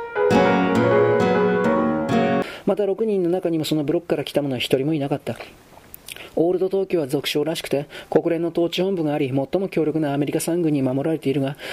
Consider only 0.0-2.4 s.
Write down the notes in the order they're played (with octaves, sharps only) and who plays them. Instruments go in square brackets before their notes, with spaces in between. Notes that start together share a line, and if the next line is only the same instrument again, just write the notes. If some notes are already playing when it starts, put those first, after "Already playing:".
Already playing: [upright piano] A#4
G#4 B4
[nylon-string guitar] F#3 A#3 C#4
[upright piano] A#4
[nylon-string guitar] A#2 [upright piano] B4
[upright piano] C#5
G#4 B4
[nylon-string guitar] F#3 B3
[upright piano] G#4 B4
[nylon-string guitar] D#2 [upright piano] A#4 C#5
[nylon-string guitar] C#3 F#3 A#3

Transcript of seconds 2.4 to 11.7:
また6人の中にもそのブロックから来た者は1人もいなかった。オールド東京は俗称らしくて、国連の統治本部があり、最も強力なアメリカ産軍に守られているが、